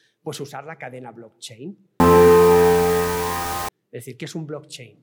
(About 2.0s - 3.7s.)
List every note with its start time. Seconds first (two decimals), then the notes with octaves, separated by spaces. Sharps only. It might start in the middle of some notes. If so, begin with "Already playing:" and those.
Already playing: F2 F3 C4 A4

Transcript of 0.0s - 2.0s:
Pues usar la cadena blockchain.